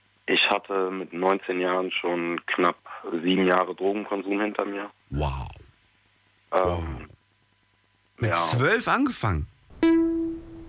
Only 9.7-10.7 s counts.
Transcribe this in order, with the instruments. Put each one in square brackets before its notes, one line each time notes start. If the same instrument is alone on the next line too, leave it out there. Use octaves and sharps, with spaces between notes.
[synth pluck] E4